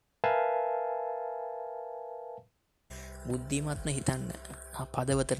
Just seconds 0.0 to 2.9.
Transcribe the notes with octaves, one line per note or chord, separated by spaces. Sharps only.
A#4 B4 E5 F5 G#5 A5